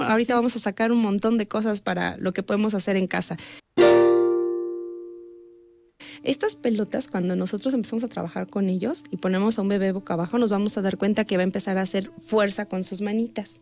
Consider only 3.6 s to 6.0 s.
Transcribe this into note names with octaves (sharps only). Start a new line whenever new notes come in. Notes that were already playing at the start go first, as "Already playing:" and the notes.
F4 G4 A#4 D5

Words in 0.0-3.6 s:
Ahorita vamos a sacar un montón de cosas para lo que podemos hacer en casa.